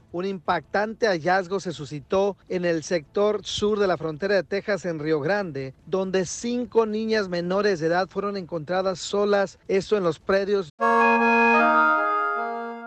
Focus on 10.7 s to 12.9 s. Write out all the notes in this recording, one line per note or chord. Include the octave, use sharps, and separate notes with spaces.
A#3 C#5
G#5
A#3 G#5
D#5
D#4 F5
G#4
A#3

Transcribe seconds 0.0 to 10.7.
Un impactante hallazgo se suscitó en el sector sur de la frontera de Texas en Río Grande, donde cinco niñas menores de edad fueron encontradas solas, esto en los predios